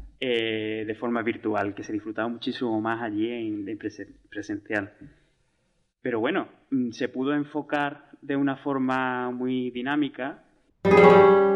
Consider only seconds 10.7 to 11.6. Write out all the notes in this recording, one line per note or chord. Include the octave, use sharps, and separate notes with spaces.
G3
G#4
G3
C#4
G3